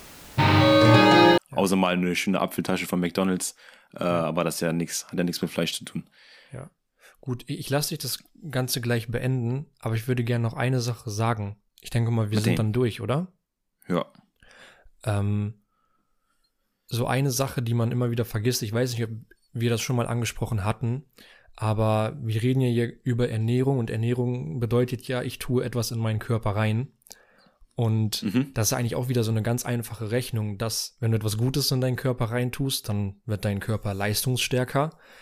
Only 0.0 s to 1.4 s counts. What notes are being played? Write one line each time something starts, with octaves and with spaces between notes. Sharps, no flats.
D2 G2 D#4
C#5
A#2 D4
G3 G#4
F3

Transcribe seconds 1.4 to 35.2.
Ja. Außer mal eine schöne Apfeltasche von McDonalds. Äh, ja. Aber das ist ja nichts, hat ja nichts mit Fleisch zu tun. Ja. Gut, ich lasse dich das Ganze gleich beenden, aber ich würde gerne noch eine Sache sagen. Ich denke mal, wir mit sind dann durch, oder? Ja. Ähm, so eine Sache, die man immer wieder vergisst, ich weiß nicht, ob wir das schon mal angesprochen hatten, aber wir reden ja hier über Ernährung und Ernährung bedeutet ja, ich tue etwas in meinen Körper rein. Und mhm. das ist eigentlich auch wieder so eine ganz einfache Rechnung, dass wenn du etwas Gutes in deinen Körper reintust, dann wird dein Körper leistungsstärker.